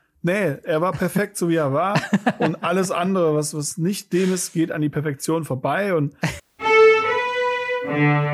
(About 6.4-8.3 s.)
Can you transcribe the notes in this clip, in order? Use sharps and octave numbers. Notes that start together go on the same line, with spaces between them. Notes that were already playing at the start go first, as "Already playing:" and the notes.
A4
B4
D3